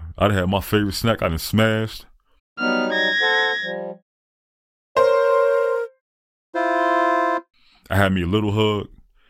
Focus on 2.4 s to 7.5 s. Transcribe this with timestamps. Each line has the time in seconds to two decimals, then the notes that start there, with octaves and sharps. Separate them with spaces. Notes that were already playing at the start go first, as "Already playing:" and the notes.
2.59 F#3 G3 B3 D#4 F6
2.93 G#6 A#6
3.22 A4 C5 F#5
3.62 F3 G3
4.97 A#4 C5 C#5
6.55 E4 F4 C5